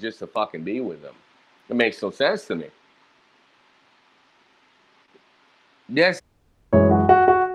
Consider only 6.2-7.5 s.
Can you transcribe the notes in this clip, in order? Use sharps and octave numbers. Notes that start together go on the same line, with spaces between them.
F#2 E3 G#3 C#5
F#4
F#4
F#4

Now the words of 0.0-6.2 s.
just to fucking be with them. It makes no sense to me. That's